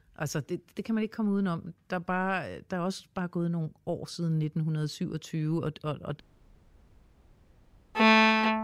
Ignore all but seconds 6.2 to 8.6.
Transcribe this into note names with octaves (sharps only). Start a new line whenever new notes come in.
A3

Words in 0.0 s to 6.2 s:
Altså, det, det kan man ikke komme udenom. Der er, bare, der er også bare gået nogle år siden 1927, og, og, og